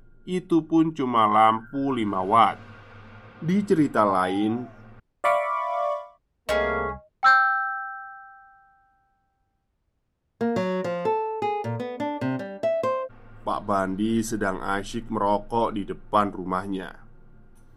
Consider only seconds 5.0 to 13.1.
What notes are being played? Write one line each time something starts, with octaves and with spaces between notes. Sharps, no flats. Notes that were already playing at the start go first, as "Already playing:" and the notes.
D5 E5 F5 B5 C#6 D6
C2 C3 A3 A#3 C#4 G#4 D#5
G5 E6 G6
A#3
F#3
F3
A4
G#4
A#2
B3
D4
C3
G3
E5
C5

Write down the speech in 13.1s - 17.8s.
Pak Bandi sedang asyik merokok di depan rumahnya.